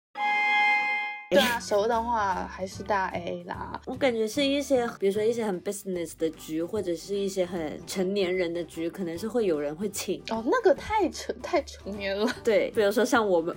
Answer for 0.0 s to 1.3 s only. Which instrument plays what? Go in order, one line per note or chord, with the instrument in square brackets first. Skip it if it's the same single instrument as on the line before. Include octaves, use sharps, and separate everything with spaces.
[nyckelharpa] G#5 C6